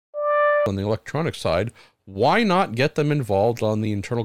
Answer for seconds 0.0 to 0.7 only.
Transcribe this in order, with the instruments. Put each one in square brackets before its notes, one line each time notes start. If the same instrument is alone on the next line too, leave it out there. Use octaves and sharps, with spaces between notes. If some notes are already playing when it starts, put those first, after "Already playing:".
[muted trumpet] D5